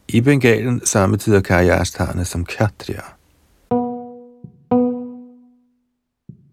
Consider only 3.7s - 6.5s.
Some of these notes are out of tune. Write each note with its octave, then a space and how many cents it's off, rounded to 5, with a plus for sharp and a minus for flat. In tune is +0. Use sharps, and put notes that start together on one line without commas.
B3 -30
B3 -10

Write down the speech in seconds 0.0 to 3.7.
i Bengalen samtidig karriastarne som katrier.